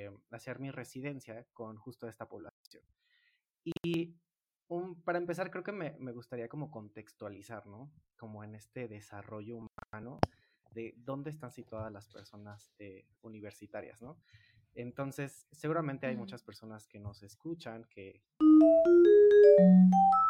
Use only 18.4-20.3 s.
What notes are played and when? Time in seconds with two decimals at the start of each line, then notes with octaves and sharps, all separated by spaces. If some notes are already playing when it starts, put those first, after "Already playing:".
18.41 D#4
18.61 E5
18.85 F4
19.05 G#4
19.31 G#4
19.43 D5
19.58 F#3
19.92 G5
20.12 E6